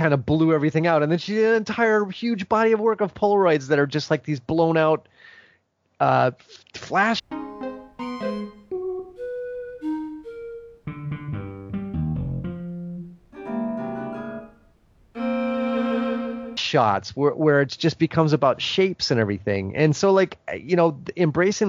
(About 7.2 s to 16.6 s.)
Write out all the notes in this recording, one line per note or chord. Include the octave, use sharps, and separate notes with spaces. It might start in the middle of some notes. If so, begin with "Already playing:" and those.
G#3 C#4 D#4
C4 C5
B3 A#5 C6 C#7 D7
G#3 B4 C5 E5
F#4
B4
D#4
A#4
D3
D3
G2
G3
D#2
F1
F3
C#4 D4 G4
E3 G#3 A#3 D4
C3 F#3
C#3 D4 E4 F#6
A2 G#4 F6
A#3 C4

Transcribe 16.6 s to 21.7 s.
shots where, where it just becomes about shapes and everything. And so like you know embracing